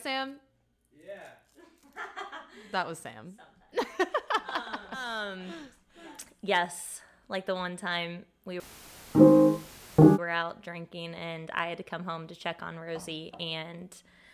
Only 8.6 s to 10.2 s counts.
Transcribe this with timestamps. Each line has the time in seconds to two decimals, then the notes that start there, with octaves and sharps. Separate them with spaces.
9.15 D#3 G#3 C4
9.98 D#3 G3 D4 G#4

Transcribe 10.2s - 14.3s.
were out drinking and I had to come home to check on Rosie and